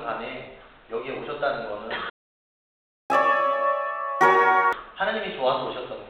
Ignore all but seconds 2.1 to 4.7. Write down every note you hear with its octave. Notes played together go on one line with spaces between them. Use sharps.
C#5 D5 E5 G#5
F#4 A#4 C#5 G#5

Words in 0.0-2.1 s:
간에 여기에 오셨다는 거는